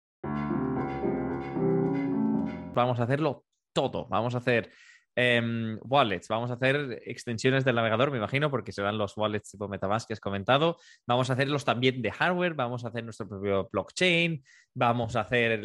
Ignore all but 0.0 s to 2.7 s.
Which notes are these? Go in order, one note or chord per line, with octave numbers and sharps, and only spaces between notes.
D2
C3 F3
C#2
C3 F3 G#3
C#2
C3 E3 G3 C4
C#3
F#3 A3
F2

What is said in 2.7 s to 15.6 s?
vamos a hacerlo todo. Vamos a hacer em, wallets, vamos a hacer extensiones del navegador, me imagino, porque serán los wallets tipo Metamask que has comentado. Vamos a hacerlos también de hardware, vamos a hacer nuestro propio blockchain, vamos a hacer